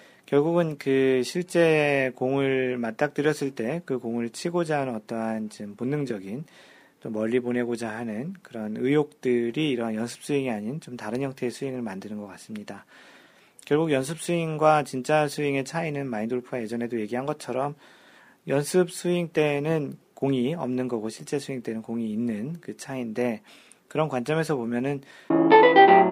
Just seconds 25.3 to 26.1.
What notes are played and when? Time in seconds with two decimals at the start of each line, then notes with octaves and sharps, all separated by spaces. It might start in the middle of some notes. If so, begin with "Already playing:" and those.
Already playing: C#2 C#3 E3
25.52 A4
25.63 B4
25.76 G4
25.88 A2 F#3 G4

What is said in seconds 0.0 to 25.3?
결국은 그 실제 공을 맞닥뜨렸을 때 그 공을 치고자 하는 어떠한 좀 본능적인 또 멀리 보내고자 하는 그런 의욕들이 이런 연습 스윙이 아닌 좀 다른 형태의 스윙을 만드는 것 같습니다. 결국 연습 스윙과 진짜 스윙의 차이는 마인드 골프가 예전에도 얘기한 것처럼 연습 스윙 때는 공이 없는 거고 실제 스윙 때는 공이 있는 그 차이인데 그런 관점에서 보면은